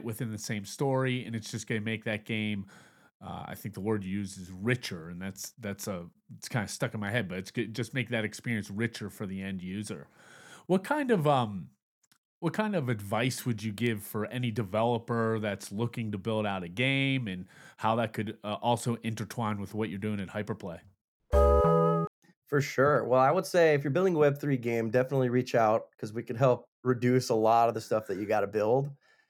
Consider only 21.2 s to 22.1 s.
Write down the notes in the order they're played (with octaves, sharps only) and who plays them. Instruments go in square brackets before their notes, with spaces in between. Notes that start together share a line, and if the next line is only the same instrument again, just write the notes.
[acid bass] C#2 [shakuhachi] G#4 [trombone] B4 [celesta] D5
[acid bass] E3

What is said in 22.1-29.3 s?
For sure. Well, I would say if you're building a Web3 game, definitely reach out because we can help reduce a lot of the stuff that you got to build.